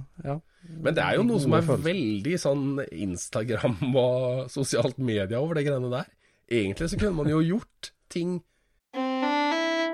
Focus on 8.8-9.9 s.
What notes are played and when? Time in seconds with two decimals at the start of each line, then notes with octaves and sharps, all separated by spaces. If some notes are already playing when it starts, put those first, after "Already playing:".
8.95 C4
9.23 D4
9.52 E4